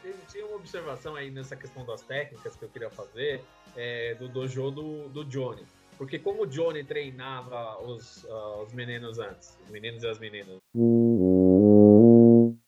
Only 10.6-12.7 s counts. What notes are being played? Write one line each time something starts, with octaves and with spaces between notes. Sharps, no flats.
A#2
F#2
G#2
A#2